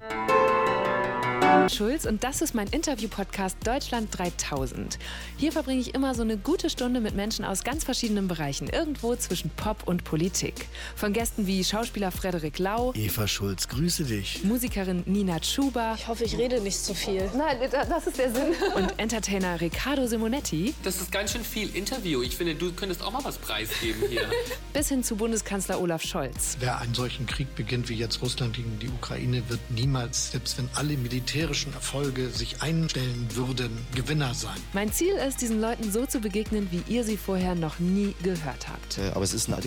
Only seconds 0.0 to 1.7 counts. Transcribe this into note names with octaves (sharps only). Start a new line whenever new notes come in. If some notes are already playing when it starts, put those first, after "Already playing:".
Already playing: A3
A2
B2 A4 C5
B2
G3
B2
B2
B2
F#3 D4 F#4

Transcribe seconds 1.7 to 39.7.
Schulz und das ist mein Interview-Podcast Deutschland 3000. Hier verbringe ich immer so eine gute Stunde mit Menschen aus ganz verschiedenen Bereichen, irgendwo zwischen Pop und Politik. Von Gästen wie Schauspieler Frederik Lau, Eva Schulz, grüße dich. Musikerin Nina Tschuba. Ich hoffe, ich rede nicht zu viel. Nein, das ist der Sinn. Und Entertainer Riccardo Simonetti. Das ist ganz schön viel Interview. Ich finde, du könntest auch mal was preisgeben hier. Bis hin zu Bundeskanzler Olaf Scholz. Wer einen solchen Krieg beginnt wie jetzt Russland gegen die Ukraine, wird niemals, selbst wenn alle militärischen Erfolge sich einstellen würden, Gewinner sein. Mein Ziel ist, diesen Leuten so zu begegnen, wie ihr sie vorher noch nie gehört habt. Aber es ist eine alte